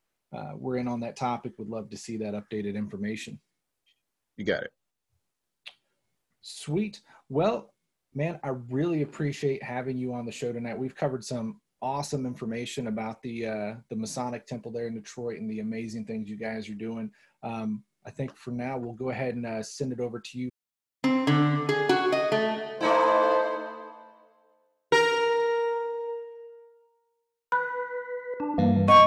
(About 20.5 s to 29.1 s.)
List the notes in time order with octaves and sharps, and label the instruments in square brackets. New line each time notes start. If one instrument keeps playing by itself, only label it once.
[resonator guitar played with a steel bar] C4
D3
G#4
F#4
D#5
A3
[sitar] A3 D#4 E4 [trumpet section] B3 B4 A5 [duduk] C5
[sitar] A#4
[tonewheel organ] B4 [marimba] B5
[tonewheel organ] D4
[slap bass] G2 [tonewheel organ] E3 A#3
[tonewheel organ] B3 [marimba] D#5 [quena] C#6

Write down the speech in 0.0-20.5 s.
uh, we're in on that topic would love to see that updated information. You got it. Sweet. Well, man, I really appreciate having you on the show tonight. We've covered some awesome information about the uh, the Masonic Temple there in Detroit and the amazing things you guys are doing. Um, I think for now we'll go ahead and uh, send it over to you